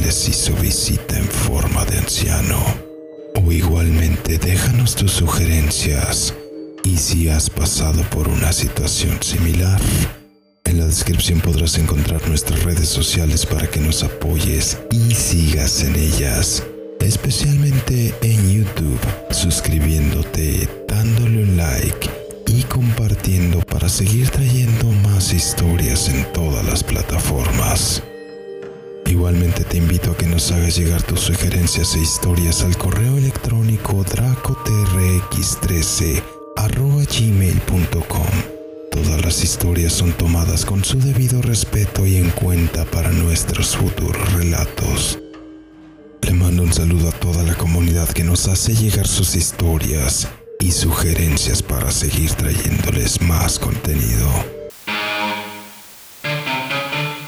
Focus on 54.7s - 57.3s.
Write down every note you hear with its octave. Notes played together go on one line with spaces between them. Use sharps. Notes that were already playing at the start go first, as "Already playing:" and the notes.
G#2
D3
C3
C#3
D3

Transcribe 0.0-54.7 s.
les hizo visita en forma de anciano. O igualmente déjanos tus sugerencias y si has pasado por una situación similar. En la descripción podrás encontrar nuestras redes sociales para que nos apoyes y sigas en ellas, especialmente en YouTube, suscribiéndote, dándole un like y compartiendo para seguir trayendo más historias en todas las plataformas. Igualmente te invito a que nos hagas llegar tus sugerencias e historias al correo electrónico dracotrx13 arroba gmail.com. Todas las historias son tomadas con su debido respeto y en cuenta para nuestros futuros relatos. Le mando un saludo a toda la comunidad que nos hace llegar sus historias y sugerencias para seguir trayéndoles más contenido.